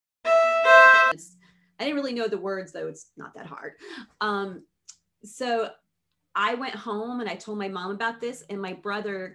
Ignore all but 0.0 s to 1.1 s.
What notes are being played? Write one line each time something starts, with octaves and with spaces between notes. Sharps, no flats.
E5
C5 E5